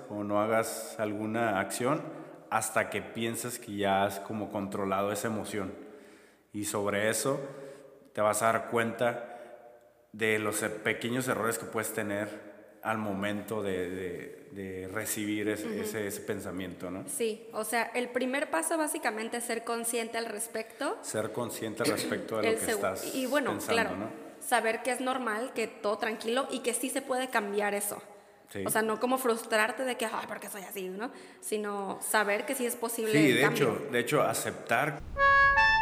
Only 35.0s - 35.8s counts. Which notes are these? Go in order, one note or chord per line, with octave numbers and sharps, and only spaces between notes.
C#5
A5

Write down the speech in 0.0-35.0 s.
o no hagas alguna acción hasta que pienses que ya has como controlado esa emoción. Y sobre eso te vas a dar cuenta de los pequeños errores que puedes tener al momento de, de- de recibir ese, ese- ese pensamiento, ¿no? Sí, o sea, el primer paso básicamente es ser consciente al respecto. Ser consciente respecto de lo que estás y bueno, pensando, claro, ¿no? saber que es normal, que todo tranquilo y que sí se puede cambiar eso. Sí. O sea, no como frustrarte de que, ay, ¿por qué soy así? ¿no? Sino saber que sí es posible Sí, de cambio. hecho, de hecho, aceptar